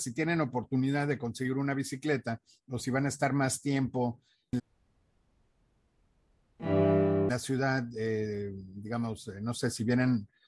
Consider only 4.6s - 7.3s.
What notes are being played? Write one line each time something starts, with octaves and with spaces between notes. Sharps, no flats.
G2 E3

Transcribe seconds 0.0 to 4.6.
Si tienen oportunidad de conseguir una bicicleta o si van a estar más tiempo en